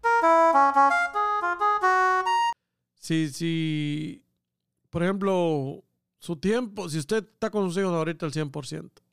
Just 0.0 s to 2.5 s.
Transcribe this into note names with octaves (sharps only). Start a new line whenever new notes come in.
A#4
E4
C#4
C#4
F5
G#4
F4
G#4
F#4
A#5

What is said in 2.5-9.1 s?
si, si, por ejemplo, su tiempo, si usted está con sus hijos ahorita al 100%,